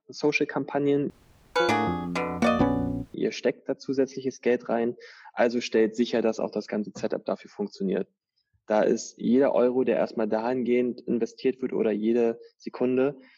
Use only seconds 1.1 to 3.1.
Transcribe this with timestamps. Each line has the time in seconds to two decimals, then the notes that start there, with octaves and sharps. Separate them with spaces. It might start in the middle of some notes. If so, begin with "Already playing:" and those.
1.56 F3 C#4 B4 C#7
1.69 A2 A#3 D4 F#4 G#4
1.87 F2
2.15 B2 D3
2.42 A#3 F#4 D5 D#5
2.59 A#1 B3 C#4